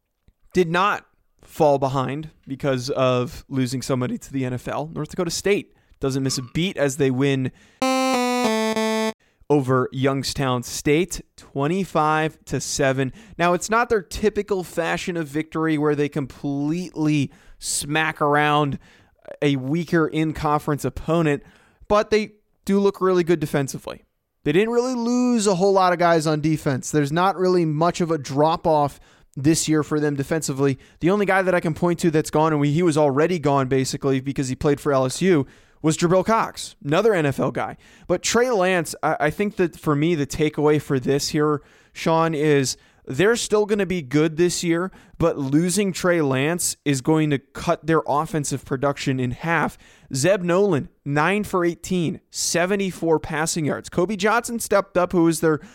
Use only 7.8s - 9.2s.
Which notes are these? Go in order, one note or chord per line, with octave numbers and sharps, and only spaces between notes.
C4
B3
A3
A3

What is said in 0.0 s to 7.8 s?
did not fall behind because of losing somebody to the NFL, North Dakota State doesn't miss a beat as they win